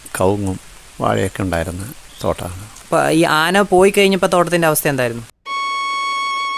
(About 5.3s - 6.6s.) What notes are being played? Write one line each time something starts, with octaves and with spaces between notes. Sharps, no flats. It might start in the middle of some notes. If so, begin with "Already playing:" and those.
C#6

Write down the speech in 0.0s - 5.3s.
കവുങ്ങും വാഴയൊക്കെ ഉണ്ടായിരുന്ന തോട്ടമാണ് അപ്പോൾ ഈ ആന പോയി കഴിഞ്ഞപ്പോൾ തോട്ടത്തിന്റെ അവസ്ഥ എന്തായിരുന്നു?